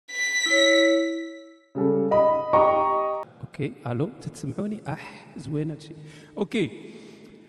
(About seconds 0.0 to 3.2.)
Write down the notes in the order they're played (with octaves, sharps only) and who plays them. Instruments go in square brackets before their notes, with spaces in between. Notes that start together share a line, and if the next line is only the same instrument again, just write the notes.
[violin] B6
[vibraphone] E4 C#5
[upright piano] C#3 G3 A4
D#5 B5
G4 D#5 G5 A#5 C#6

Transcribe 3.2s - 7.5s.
أوكي ألو تتسمعوني أح زوين هادشي. أوكي.